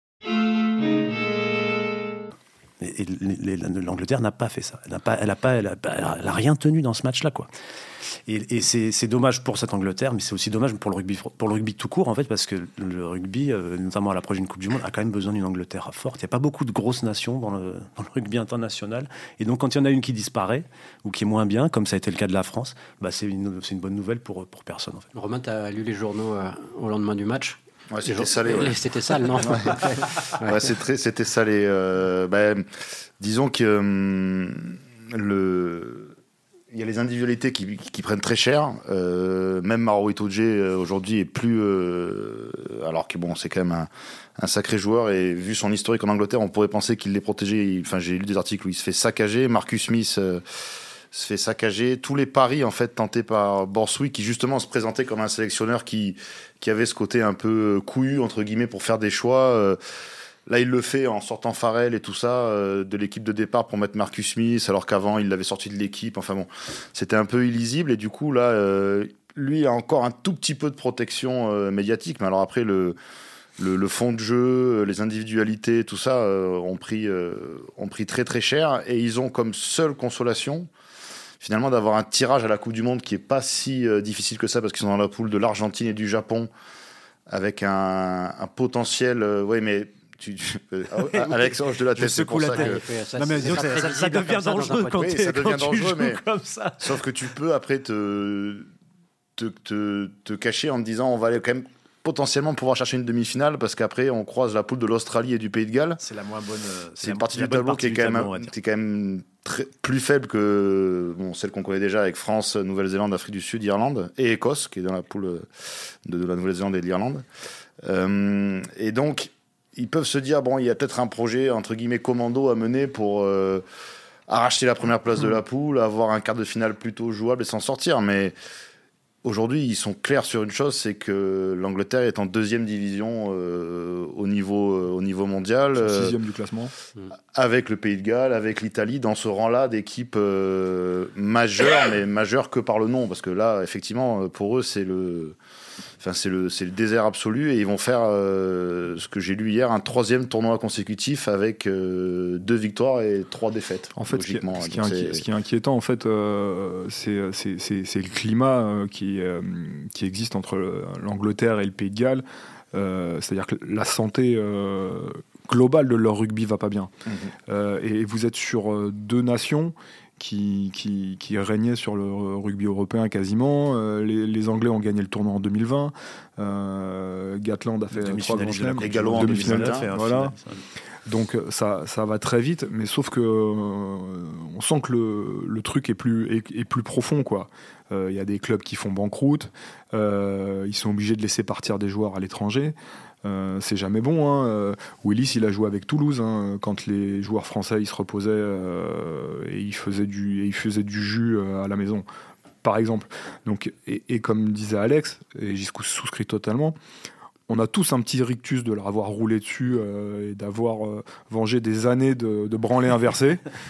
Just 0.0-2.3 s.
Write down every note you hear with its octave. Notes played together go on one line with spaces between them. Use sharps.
A3 F4 A4
C#3 G#3 D#4
A#2 G#3 A4